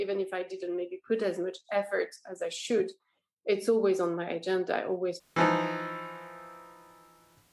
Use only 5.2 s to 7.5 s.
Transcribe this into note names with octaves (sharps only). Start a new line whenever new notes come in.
E3 F3 D#4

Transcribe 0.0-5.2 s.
even if I didn't maybe put as much effort as I should, it's always on my agenda. I always